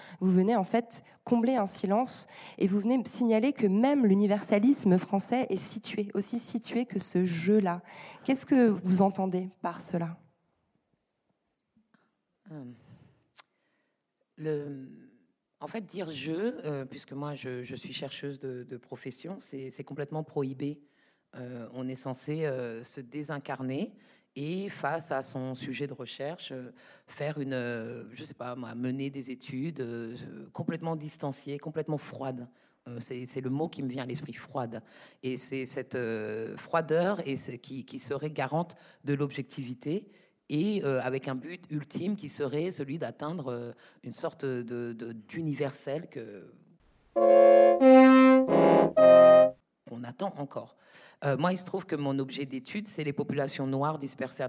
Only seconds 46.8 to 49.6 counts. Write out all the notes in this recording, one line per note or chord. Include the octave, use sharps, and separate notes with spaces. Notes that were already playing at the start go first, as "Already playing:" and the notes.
A3 F4 C5 C#5
C4
D#2 E3 F3 G3 G#3 C#4
C3 F3 C4 D#5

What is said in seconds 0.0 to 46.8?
Vous venez en fait combler un silence et vous venez signaler que même l'universalisme français est situé, aussi situé que ce jeu-là. Qu'est-ce que vous entendez par cela? Euh, en fait, dire je, euh, puisque moi je, suis chercheuse de profession, c'est complètement prohibé euh, on est censé euh, se désincarner et face à son sujet de recherche, euh, faire une, je sais pas, mener des études complètement distanciées, complètement froides. c'est le mot qui me vient à l'esprit, froide. Et c'est cette froideur qui, serait garante de l'objectivité et avec un but ultime qui serait celui d'atteindre une sorte d'universel que